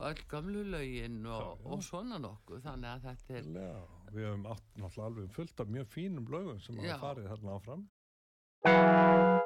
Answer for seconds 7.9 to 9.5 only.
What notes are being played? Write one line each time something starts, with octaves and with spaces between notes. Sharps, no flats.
E3 F#3 G#4 B4 F5 F#5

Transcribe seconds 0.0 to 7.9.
öll gamlu lögin og, og svona nokkuð, þannig að þetta er, Já, við hefum átt náttúrulega alveg fullt af mjög fínum lögum sem hafa farið þarna áfram.